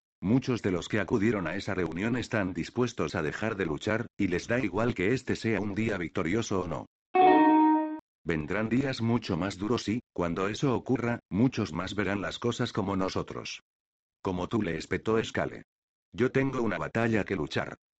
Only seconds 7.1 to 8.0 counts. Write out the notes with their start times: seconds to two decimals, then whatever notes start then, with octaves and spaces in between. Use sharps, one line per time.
7.15 F#4
7.21 D3
7.27 D#4